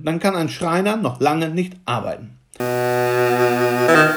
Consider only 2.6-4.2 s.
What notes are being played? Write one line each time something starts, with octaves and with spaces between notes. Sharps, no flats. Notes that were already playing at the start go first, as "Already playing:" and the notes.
Already playing: B2
E3
D#3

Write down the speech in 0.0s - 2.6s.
Dann kann ein Schreiner noch lange nicht arbeiten.